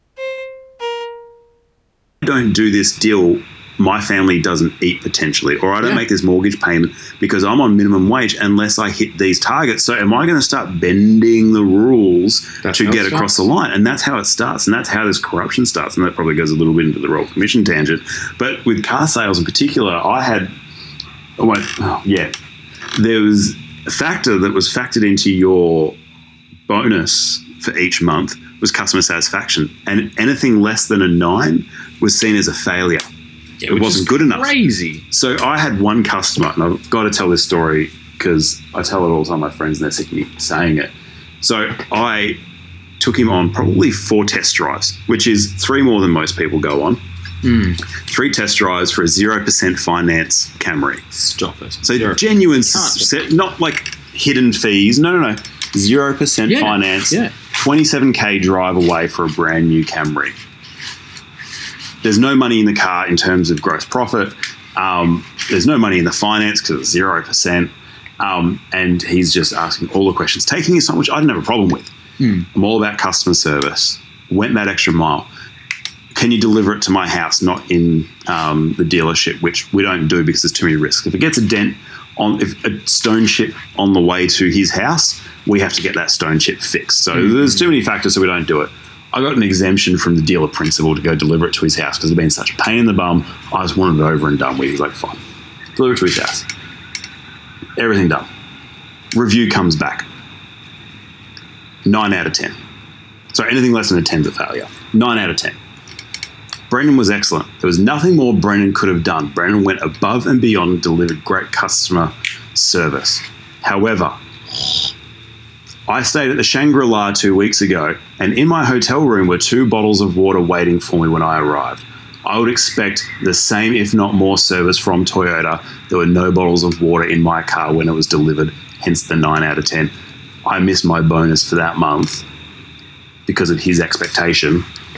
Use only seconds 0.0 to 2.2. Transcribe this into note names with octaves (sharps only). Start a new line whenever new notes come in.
C5
A#4